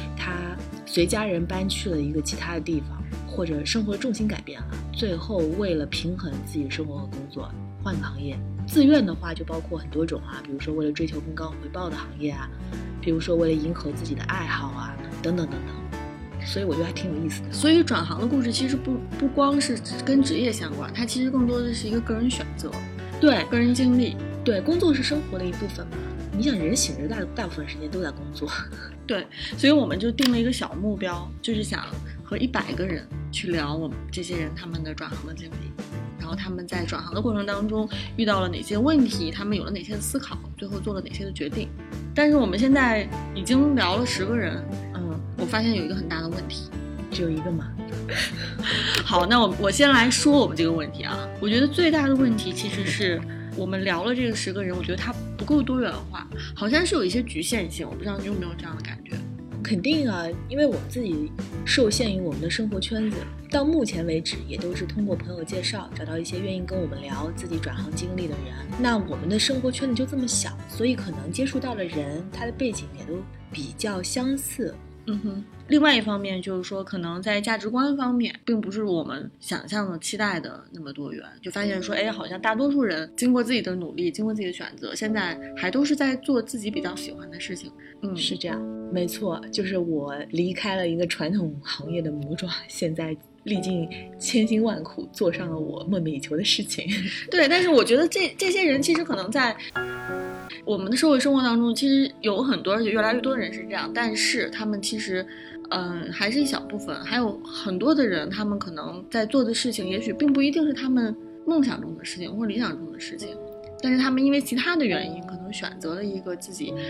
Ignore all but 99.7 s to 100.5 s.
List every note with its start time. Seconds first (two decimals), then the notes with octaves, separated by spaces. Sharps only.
99.76 B2 F6 G#6
100.08 F#3 C#4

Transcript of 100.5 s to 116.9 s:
我们的社会生活当中，其实有很多，而且越来越多的人是这样，但是他们其实。嗯，还是一小部分，还有很多的人，他们可能在做的事情，也许并不一定是他们梦想中的事情或者理想中的事情，但是他们因为其他的原因，可能选择了一个自己